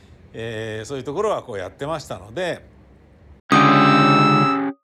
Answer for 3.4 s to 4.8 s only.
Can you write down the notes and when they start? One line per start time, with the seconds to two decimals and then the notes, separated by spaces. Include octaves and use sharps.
3.52 C#2 D3 C#4 G4 G#4 D#6 E6